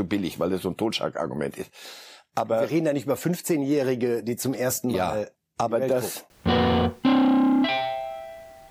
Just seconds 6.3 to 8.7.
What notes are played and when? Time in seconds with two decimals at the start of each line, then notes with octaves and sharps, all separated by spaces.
6.46 F2 A#3 F#4 B4
7.05 C4 D4
7.64 E5 G5